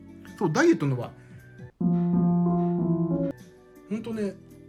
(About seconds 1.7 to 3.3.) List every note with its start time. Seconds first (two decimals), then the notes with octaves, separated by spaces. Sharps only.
1.80 F3
2.13 F3
2.46 F4
2.78 E3
3.11 C#4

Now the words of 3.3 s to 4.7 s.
本当ね、